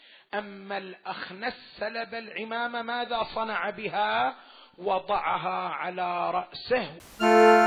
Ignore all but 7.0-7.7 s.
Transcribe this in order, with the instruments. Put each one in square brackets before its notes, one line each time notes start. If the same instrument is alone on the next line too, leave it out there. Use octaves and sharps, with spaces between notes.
[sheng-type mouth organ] A3 F4 A4 F6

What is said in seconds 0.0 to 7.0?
أما الأخنس سلب العمامه ماذا صنع بها؟ وضعها على رأسه